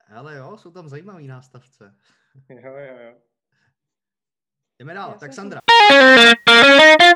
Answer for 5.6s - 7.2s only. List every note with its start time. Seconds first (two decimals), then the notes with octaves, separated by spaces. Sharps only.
5.69 A#4
5.80 G#4
5.90 C#4
6.01 C4
6.17 A#3
6.48 A#3
6.63 C#4
6.78 D#4
7.00 F4